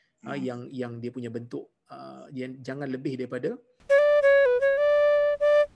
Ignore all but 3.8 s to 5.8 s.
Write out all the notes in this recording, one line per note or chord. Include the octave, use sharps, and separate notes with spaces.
C#5
D5
C#5
B4
C#5
D5
D5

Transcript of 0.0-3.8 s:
hmm. yang yang dia punya bentuk uh, jangan lebih daripada